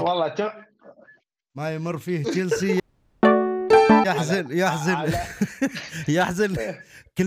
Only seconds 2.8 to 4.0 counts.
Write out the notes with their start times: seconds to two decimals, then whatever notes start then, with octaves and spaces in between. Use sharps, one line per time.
3.23 A3 F#4 D5
3.70 A4 G5
3.90 A3 D4 A5 B5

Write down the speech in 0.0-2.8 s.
والله ما يمر فيه تشيلسي